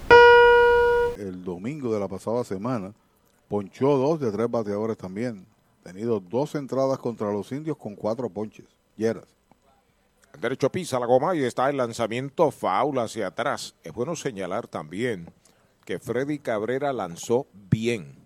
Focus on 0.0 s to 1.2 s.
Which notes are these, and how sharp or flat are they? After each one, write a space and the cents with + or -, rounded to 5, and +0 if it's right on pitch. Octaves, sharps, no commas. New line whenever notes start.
A#4 +45